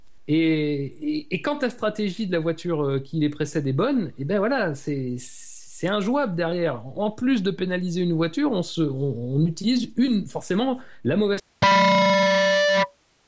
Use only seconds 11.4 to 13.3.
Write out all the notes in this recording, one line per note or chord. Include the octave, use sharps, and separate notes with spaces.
D5 B5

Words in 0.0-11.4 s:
Et, et, et quand la stratégie de la voiture qui les précède est bonne, et ben voilà, c'est c'est injouable derrière. En plus de pénaliser une voiture, on se on, on utilise une forcément la mauvaise